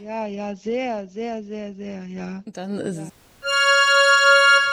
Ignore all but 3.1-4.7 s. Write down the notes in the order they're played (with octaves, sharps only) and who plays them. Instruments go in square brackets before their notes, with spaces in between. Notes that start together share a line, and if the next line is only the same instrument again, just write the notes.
[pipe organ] C#5 F6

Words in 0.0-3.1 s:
Ja, ja, sehr, sehr, sehr, sehr, ja. Dann ja.